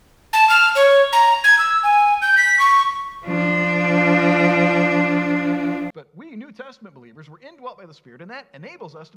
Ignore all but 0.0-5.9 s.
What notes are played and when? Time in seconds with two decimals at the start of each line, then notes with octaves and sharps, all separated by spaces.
0.33 A5
0.49 F6
0.75 C#5
1.13 A#5
1.44 G#6
1.58 E6
1.83 G#5
2.22 G6
2.37 B6
2.59 C#6
3.25 F3 D4